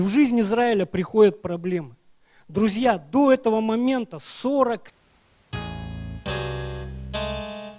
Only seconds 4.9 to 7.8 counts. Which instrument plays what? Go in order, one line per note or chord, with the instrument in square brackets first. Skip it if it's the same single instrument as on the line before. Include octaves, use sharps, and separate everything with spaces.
[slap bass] A1 E2 A2 [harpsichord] G#4
[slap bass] C2 G3 [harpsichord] G2 F#3 G#4
[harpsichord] G#3 A3